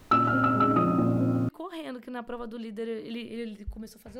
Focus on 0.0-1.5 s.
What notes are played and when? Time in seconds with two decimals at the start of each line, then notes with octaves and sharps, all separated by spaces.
0.11 A#2 E6
0.27 F6
0.33 C4
0.44 E6
0.55 G#3
0.60 E6
0.76 F3 D#6
0.98 A#2
1.20 C4